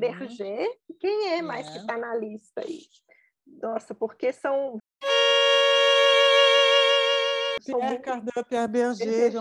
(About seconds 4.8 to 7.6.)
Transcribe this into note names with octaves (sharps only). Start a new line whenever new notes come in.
A#4 C#5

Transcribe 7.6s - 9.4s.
são Pierre Cardin, Pierre Berger.